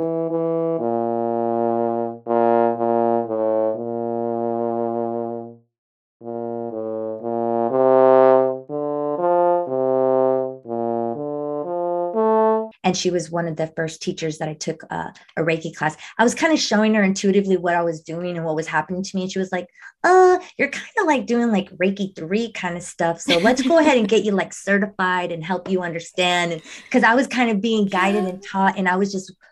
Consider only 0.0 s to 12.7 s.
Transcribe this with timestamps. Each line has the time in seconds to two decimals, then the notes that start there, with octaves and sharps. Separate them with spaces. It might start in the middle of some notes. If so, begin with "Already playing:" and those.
Already playing: E3
0.30 E3
0.79 A#2
2.27 A#2
2.77 A#2
3.26 A2
3.76 A#2
6.22 A#2
6.72 A2
7.22 A#2
7.71 C3
8.70 D3
9.18 F3
9.68 C3
10.67 A#2
11.15 D3
11.64 F3
12.14 A3